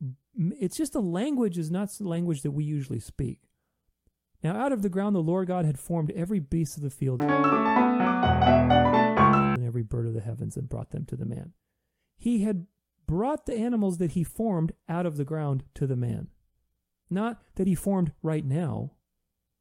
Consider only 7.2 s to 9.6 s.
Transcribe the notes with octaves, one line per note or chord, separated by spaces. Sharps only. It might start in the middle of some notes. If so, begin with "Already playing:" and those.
Already playing: D3
C#4
E6
A3 D6
A5
B3 B5
F#3
D6
E1 F#5
F#5
B2 E5
D4 F#5
B5
A3 A5
C#2 C#6
E6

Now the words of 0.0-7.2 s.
it's just a language is not the language that we usually speak. Now out of the ground the Lord God had formed every beast of the field